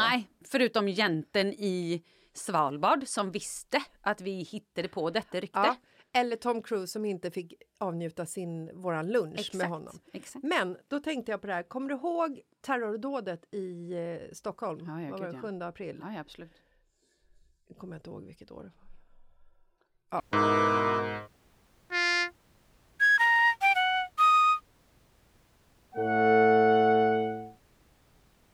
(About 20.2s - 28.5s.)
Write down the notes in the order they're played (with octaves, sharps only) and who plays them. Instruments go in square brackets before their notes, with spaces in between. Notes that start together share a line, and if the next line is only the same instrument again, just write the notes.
[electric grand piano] G#2 [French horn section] B2 A#4 [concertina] D#4 E4 B4 [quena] D6
[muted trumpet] F4
[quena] G#6
A#5
G5
F#5
D#6
[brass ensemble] A2 A3 F#5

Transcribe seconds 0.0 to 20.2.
Nej, förutom jänten i Svalbard som visste att vi hittade på detta rykte. Ja, eller Tom Cruise som inte fick avnjuta sin våran lunch Exakt, med honom. exakt. Men då tänkte jag på det här, kommer du ihåg terrordådet i eh, Stockholm? Ja, ja, Vad var det, ja. 7 april? Ja, ja absolut. Jag kommer inte ihåg vilket år det var.